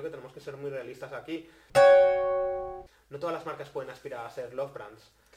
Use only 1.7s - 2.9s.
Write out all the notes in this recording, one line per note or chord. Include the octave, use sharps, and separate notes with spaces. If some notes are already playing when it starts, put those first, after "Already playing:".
F#4 C#5 G5